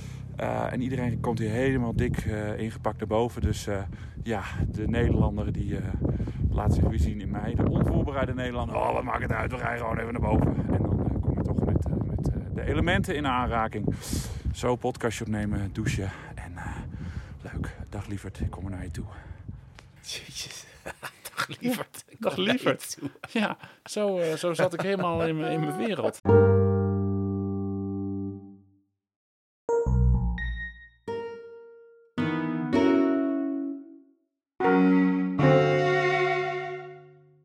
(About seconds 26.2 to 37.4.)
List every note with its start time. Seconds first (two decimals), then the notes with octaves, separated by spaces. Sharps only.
26.25 G2 A#4
29.69 A#4
29.87 B1
30.14 A#1
30.38 A#6
31.08 A#4
32.18 D#3 E3 B3
32.73 C#4 E4 F#4 A#4
34.60 F#3 C#4 F#4 A#4
35.39 D3 C4 F#4 F5